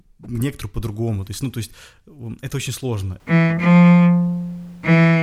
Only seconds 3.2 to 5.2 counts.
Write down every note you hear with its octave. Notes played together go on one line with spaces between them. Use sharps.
E3
F3
E3